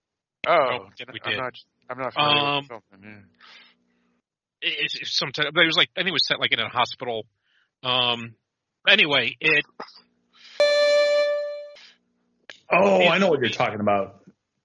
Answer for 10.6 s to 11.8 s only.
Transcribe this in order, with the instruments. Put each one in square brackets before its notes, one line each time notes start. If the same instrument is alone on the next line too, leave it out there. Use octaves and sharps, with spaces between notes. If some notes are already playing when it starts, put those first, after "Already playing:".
Already playing: [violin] D5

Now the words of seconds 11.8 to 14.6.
Oh, I know what you're talking about.